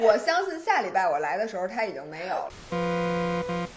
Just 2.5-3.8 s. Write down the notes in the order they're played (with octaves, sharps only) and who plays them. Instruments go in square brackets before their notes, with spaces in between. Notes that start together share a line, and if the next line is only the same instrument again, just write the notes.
[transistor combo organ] F3 [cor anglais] B4
[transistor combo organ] F3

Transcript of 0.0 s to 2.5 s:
我相信下礼拜我来的时候它已经没有了。